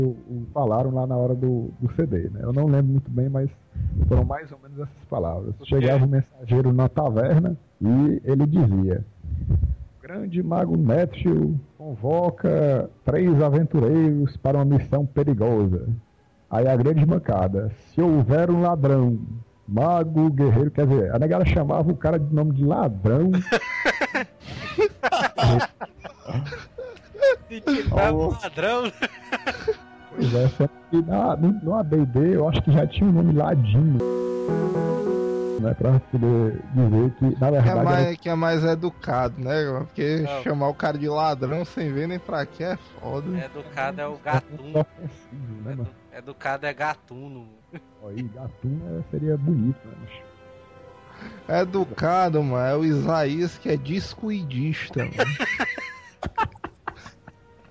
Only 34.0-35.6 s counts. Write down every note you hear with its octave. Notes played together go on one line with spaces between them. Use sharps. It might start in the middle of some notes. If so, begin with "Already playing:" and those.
Already playing: F#3 B3
E3 G#3
F#3
E3 G#3
B3
G#3
F#3 B3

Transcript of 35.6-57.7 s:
né? Pra poder dizer que, na Que é, verdade, era mais, que é mais educado, né? Porque Não. chamar o cara de ladrão sem ver nem pra quê é foda. Educado é o gatuno. ofensivo, né, mano? Educado é gatuno. Aí, gatuno seria bonito, né? bicho? Educado, mano, é o Isaías que é discoidista, mano.